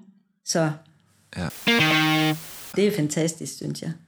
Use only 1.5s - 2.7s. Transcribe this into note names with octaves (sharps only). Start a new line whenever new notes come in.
A#3
D#3
D#3